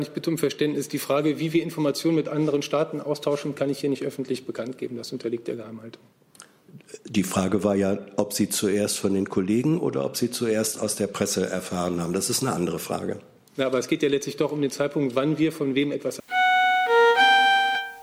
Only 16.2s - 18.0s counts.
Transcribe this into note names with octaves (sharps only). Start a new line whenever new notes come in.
F#5
A#4
G5